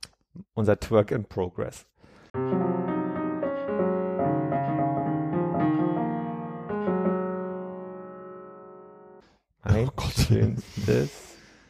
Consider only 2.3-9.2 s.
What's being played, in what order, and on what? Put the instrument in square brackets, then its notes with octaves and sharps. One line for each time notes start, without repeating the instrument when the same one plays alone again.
[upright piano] C3
F#3
F3
D#4
D#4
C#4
G#3
F#3
C#3
D#3
C#3
D#3
C#3
C#3
D#3
F3
C#3
D#3
F3
A#3
G#3
F#3
F#3